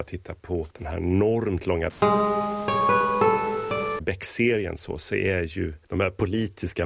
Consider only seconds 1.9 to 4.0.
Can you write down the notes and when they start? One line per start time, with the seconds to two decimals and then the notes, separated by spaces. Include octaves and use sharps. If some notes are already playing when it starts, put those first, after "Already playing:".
2.02 G#3
2.68 C#5
2.89 B4
3.21 A4
3.71 D5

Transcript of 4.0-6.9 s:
Beck-serien så, så är ju de här politiska